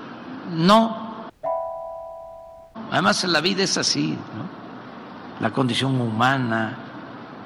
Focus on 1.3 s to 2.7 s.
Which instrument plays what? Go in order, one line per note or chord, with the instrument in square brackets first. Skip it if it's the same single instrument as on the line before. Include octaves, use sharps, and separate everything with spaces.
[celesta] D#5 E5 F#5 G5 B5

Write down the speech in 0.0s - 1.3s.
No,